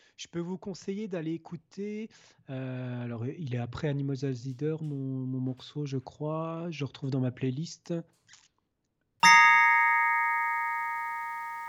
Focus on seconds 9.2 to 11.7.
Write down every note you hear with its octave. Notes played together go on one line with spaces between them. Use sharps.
A#5 D#6 G#6 A#6 C7 C#7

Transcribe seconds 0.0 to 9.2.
Je peux vous conseiller d'aller écouter. Euh, alors, il est après Animals Zider, mon, mon, morceau, je crois. Je retrouve dans ma playlist.